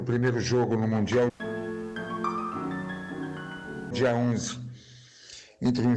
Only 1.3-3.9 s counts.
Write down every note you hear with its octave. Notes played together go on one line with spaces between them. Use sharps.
A2 F3 A3 G#6
A2 F3 A3 G6
C#6
D6
D#6
F#2 D#3 F#3 E6
A6
G#6
F#2 D#3 F#3 G#6
G6
F#6
F#6
D2 C#3 F#3